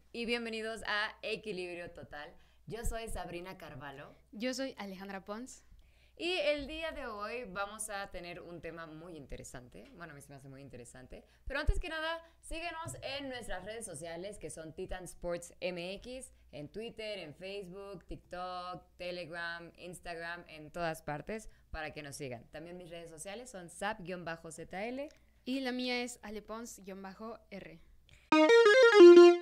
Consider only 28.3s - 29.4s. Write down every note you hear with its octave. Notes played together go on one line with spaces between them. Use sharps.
D#4
A#4
G#4
C5
A#4
G#4
F4
F4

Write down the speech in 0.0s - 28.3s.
y bienvenidos a Equilibrio Total. Yo soy Sabrina Carvalho. Yo soy Alejandra Pons. Y el día de hoy vamos a tener un tema muy interesante. Bueno, a mí se me hace muy interesante. Pero antes que nada, síguenos en nuestras redes sociales que son Titan Sports MX, en Twitter, en Facebook, TikTok, Telegram, Instagram, en todas partes para que nos sigan. También mis redes sociales son sap-zl. Y la mía es alepons-r.